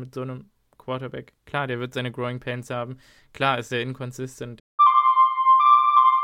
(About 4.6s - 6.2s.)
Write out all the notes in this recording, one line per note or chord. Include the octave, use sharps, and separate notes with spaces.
D6
C6
D6
D6
C6